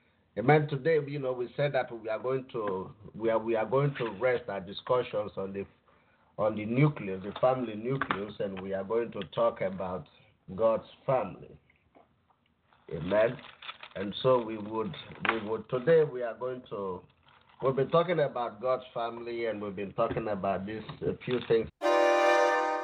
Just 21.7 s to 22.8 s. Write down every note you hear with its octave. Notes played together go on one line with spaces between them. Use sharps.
D#4 F4 G4 B4 D5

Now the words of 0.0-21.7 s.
Amen. Today, you know, we said that we are going to we are we are going to rest our discussions on the on the nucleus, the family nucleus, and we are going to talk about God's family. Amen. And so we would we would today we are going to We've been talking about God's family and we've been talking about this, a few things